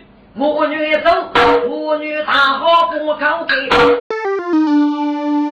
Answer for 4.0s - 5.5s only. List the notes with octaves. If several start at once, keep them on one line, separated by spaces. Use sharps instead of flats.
A4
G4
F4
D#4
D4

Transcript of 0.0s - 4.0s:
母女走，母女大好不靠嘴，父